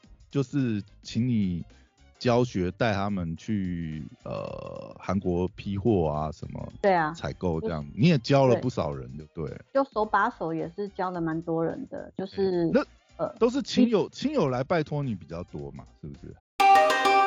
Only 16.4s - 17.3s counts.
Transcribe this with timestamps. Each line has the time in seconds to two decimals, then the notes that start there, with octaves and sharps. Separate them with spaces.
16.60 G4
16.75 D#5
16.90 C5
17.05 G4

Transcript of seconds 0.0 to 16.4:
就是请你教学带他们去呃韩国批货啊什么，对啊，采购这样，你也教了不少人，就对，就手把手也是教了蛮多人的，就是那呃都是亲友亲友来拜托你比较多嘛，是不是？